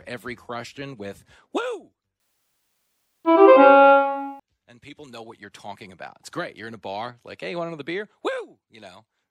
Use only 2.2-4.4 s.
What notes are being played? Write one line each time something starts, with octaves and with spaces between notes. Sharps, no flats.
E4
G4
C5
C#4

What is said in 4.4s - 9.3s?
and people know what you're talking about. It's great. You're in a bar, like, "Hey, you want another beer?" Woo, you know.